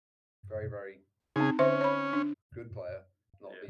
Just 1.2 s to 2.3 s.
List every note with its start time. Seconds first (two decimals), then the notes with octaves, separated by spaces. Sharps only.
1.36 C#3 C4 D#4 G#4
1.59 D3 C#4 C5 E5
1.81 C#5 B5
2.13 D4